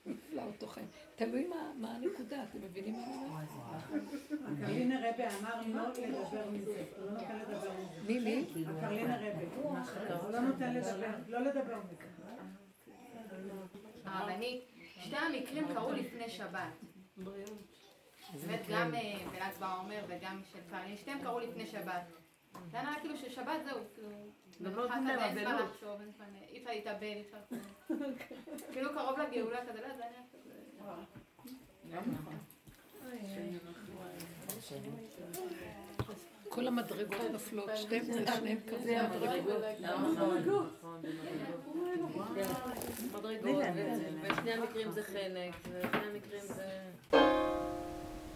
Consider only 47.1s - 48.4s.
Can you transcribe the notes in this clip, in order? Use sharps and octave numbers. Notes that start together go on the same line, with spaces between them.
C#4 D#4 F4 C5 C#5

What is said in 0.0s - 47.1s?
לא אותו חיים. תלוי מה, מה הנקודה, אתם מבינים מה אני אומרת? הקרלינה רבה אמר לא לדבר מזה, לא נותן לדבר מזה. מי, מי? הקרלינה רבה, הוא לא נותן לדבר, לא לדבר מזה. הרבנית, שתי המקרים קרו לפני שבת. באמת גם אה, בל"ג בעומר וגם של קרלין, שתיהם קרו לפני שבת. זה היה נראה כאילו ששבת זהו, כאילו, גם לא מרחק נותנים כזה, להם אבלות. אי אפשר להתאבל, אי אפשר... כאילו קרוב לגאולה כזה, לא, זה היה נראה כזה... כל המדרגות נופלות, שתיהם שניהם כזה זה מדרגות. המדרגות. מדרגות, ושני המקרים זה חנק, ושני המקרים זה...